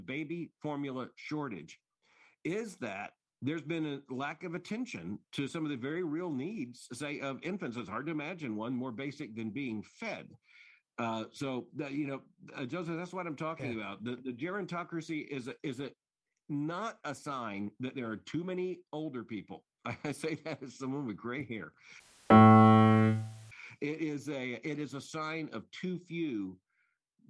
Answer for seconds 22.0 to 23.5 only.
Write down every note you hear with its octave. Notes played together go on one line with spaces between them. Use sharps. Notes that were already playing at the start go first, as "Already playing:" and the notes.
A2